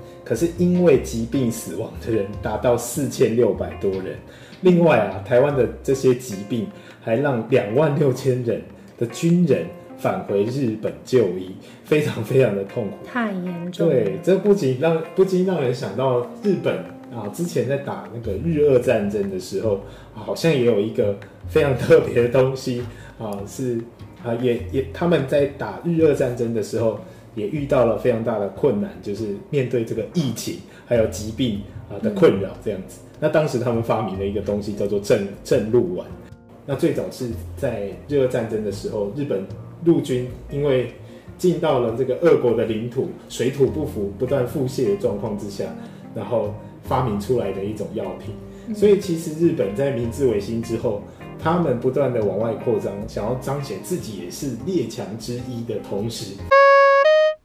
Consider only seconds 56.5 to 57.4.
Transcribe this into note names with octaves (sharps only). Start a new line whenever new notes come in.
C#5
D#5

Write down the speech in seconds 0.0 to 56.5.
可是因为疾病死亡的人达到四千六百多人。另外啊，台湾的这些疾病还让两万六千人的军人返回日本就医，非常非常的痛苦，太严重。对，这不仅让不禁让人想到日本。啊，之前在打那个日俄战争的时候，好像也有一个非常特别的东西啊，是啊，也也他们在打日俄战争的时候，也遇到了非常大的困难，就是面对这个疫情还有疾病啊的困扰这样子。那当时他们发明了一个东西叫做正正露丸。那最早是在日俄战争的时候，日本陆军因为进到了这个俄国的领土，水土不服，不断腹泻的状况之下，然后。发明出来的一种药品，所以其实日本在明治维新之后，他们不断的往外扩张，想要彰显自己也是列强之一的同时，